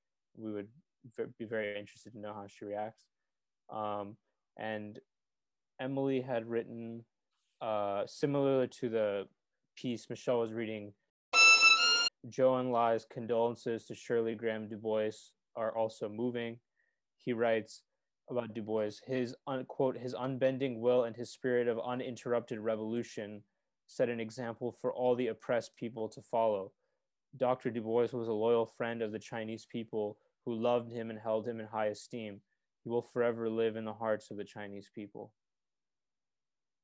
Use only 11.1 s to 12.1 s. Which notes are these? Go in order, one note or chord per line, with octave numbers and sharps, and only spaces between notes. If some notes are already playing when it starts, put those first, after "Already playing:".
E6
F6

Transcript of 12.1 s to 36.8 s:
Zhou Enlai's condolences to Shirley Graham Du Bois are also moving. He writes about Du Bois, his unquote, his unbending will and his spirit of uninterrupted revolution set an example for all the oppressed people to follow. Dr. Du Bois was a loyal friend of the Chinese people who loved him and held him in high esteem. He will forever live in the hearts of the Chinese people.